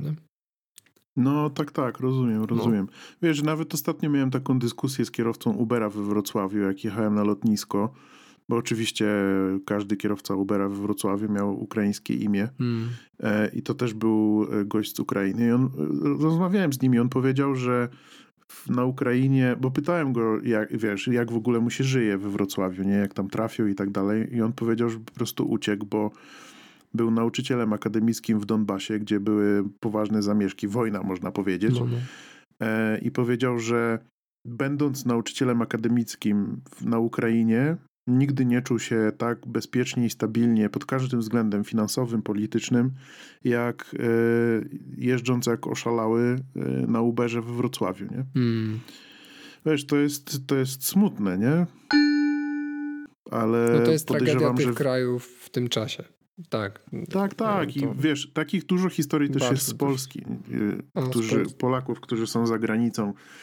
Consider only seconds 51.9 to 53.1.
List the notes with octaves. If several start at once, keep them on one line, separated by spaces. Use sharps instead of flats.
D4 G#5 F#6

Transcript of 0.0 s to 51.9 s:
Nie? No tak, tak, rozumiem, no. rozumiem. No. Wiesz, nawet ostatnio miałem taką dyskusję z kierowcą Ubera we Wrocławiu, jak jechałem na lotnisko, bo oczywiście każdy kierowca Ubera we Wrocławiu miał ukraińskie imię e, i to też był e, gość z Ukrainy i on, e, rozmawiałem z nim i on powiedział, że na Ukrainie, bo pytałem go, jak, wiesz, jak w ogóle mu się żyje we Wrocławiu, nie, jak tam trafił i tak dalej i on powiedział, że po prostu uciekł, bo był nauczycielem akademickim w Donbasie, gdzie były poważne zamieszki, wojna można powiedzieć. No, no. E, I powiedział, że będąc nauczycielem akademickim na Ukrainie, nigdy nie czuł się tak bezpiecznie i stabilnie pod każdym względem finansowym, politycznym, jak e, jeżdżąc jak oszalały e, na Uberze we Wrocławiu. Nie? Mm. Wiesz, to jest, to jest smutne, nie?